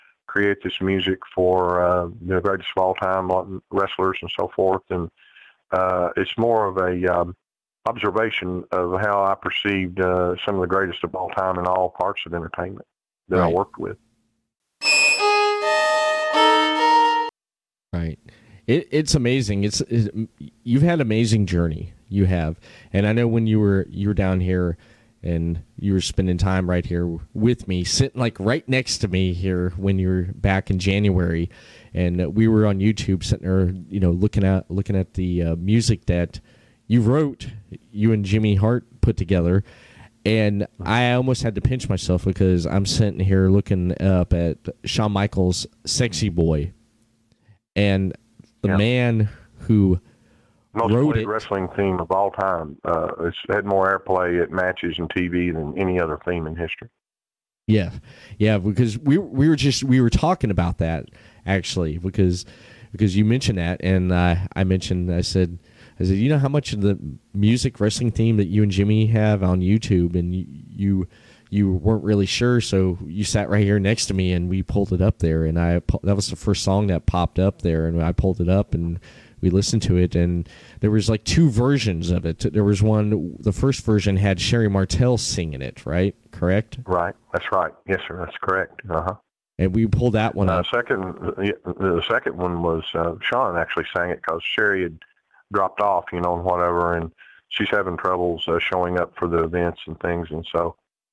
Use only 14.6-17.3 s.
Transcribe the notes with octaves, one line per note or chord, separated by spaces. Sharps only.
D#7 E7
G#4
D#5 A5
D#4 A4
A#4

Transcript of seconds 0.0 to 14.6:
create this music for uh, the greatest of all time wrestlers and so forth. And uh, it's more of a um, observation of how I perceived uh, some of the greatest of all time in all parts of entertainment that right. I worked with.